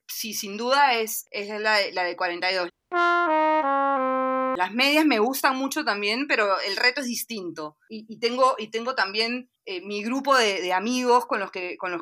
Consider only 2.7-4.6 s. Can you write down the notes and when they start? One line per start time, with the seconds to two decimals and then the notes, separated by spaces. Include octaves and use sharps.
2.93 F4
3.27 D#4
3.63 C#4
3.96 C4